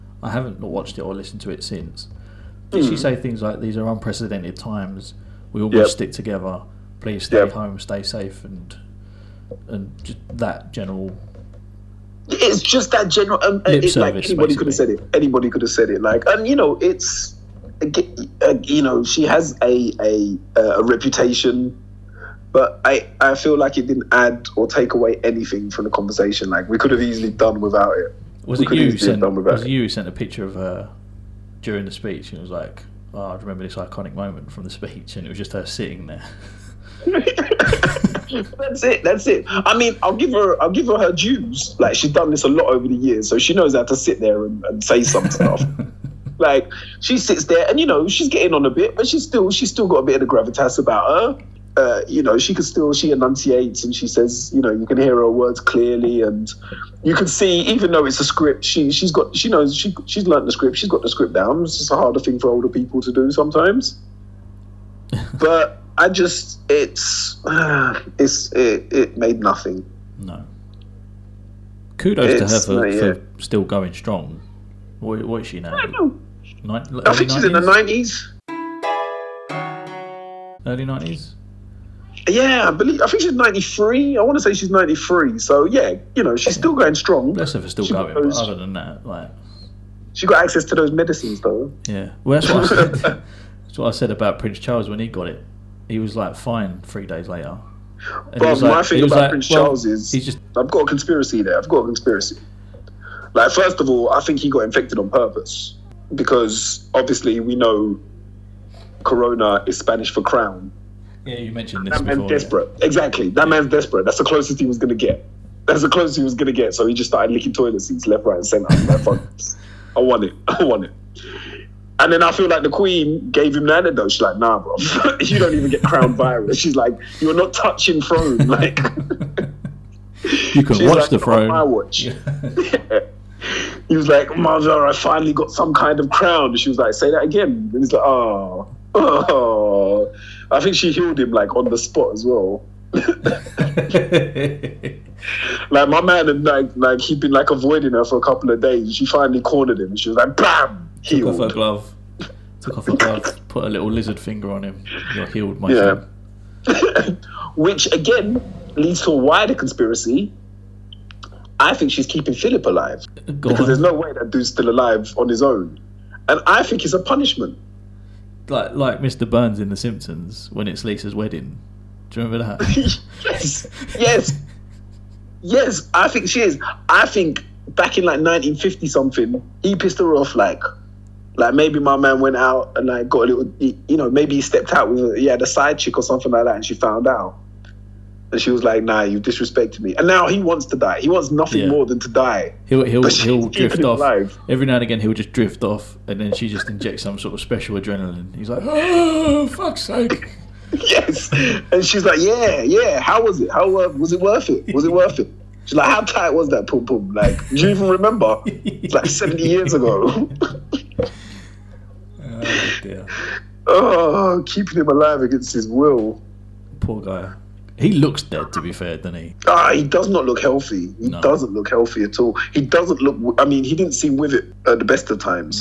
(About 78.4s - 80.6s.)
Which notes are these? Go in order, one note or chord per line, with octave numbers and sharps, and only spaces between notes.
E4
G#4 B4 D5 E5 G#5
D#3 E3 F#3 C#5
F#3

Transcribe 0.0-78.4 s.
I haven't watched it or listened to it since. Did she say things like, "These are unprecedented times. We all Hmm. Yep. must stick together. Please stay Yep. home, stay safe," and and just that general. It's just that general. Um, Lip it's like anybody could have said it. Anybody could have said it. Like, and you know, it's uh, you know, she has a a a reputation, but I I feel like it didn't add or take away anything from the conversation. Like, we could have easily done without it. Was it you who sent? Was it you who sent a picture of her during the speech? And it was like, "Oh, I remember this iconic moment from the speech," and it was just her sitting there. that's it. That's it. I mean, I'll give her. I'll give her her dues. Like she's done this a lot over the years, so she knows how to sit there and, and say some stuff. like she sits there, and you know she's getting on a bit, but she's still she's still got a bit of the gravitas about her. Uh, you know, she can still she enunciates and she says, you know, you can hear her words clearly, and you can see, even though it's a script, she she's got she knows she she's learned the script, she's got the script down. It's just a harder thing for older people to do sometimes. but I just it's it's it, it made nothing. No. Kudos It's, to her for, uh, yeah. for still going strong. What, what is she now? I don't know. Nin- I think she's in the nineties.